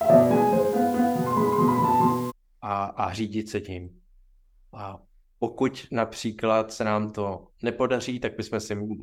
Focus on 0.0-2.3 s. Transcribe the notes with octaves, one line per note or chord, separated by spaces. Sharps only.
E5
B2 D5
G#3 G#5
G#3 C5
B3 F5
B3 F5
B2
C6
G#3 B5
C6
B2
B5
B2
A5
B2 C6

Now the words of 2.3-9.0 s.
a, a řídit se tím. A pokud například se nám to nepodaří, tak bychom si